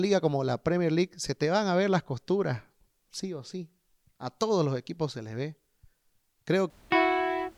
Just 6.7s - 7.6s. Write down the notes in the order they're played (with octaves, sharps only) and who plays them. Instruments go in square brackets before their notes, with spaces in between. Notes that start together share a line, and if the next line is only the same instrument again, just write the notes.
[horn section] E4 [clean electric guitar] F#4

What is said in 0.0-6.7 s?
liga como la Premier League se te van a ver las costuras, sí o sí. A todos los equipos se les ve. Creo